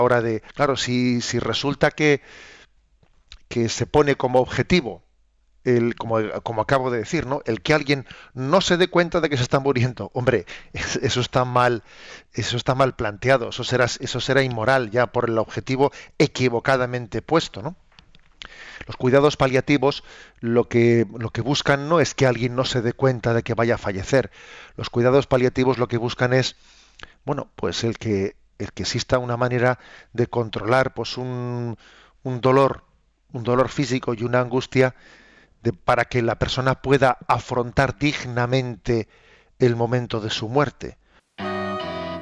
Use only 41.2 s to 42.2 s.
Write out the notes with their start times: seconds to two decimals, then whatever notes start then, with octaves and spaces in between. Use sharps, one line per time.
41.40 G2 F#4 D#5
41.81 F2 E4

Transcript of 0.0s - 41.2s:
hora de, claro, si, si resulta que, que se pone como objetivo como, como, acabo de decir, ¿no? El que alguien no se dé cuenta de que se está muriendo. Hombre, eso está mal, eso está mal planteado, eso será, eso será inmoral ya por el objetivo equivocadamente puesto, ¿no? Los cuidados paliativos lo que, lo que buscan no es que alguien no se dé cuenta de que vaya a fallecer. Los cuidados paliativos lo que buscan es, bueno, pues el que, el que exista una manera de controlar pues un, un dolor, un dolor físico y una angustia para que la persona pueda afrontar dignamente el momento de su muerte.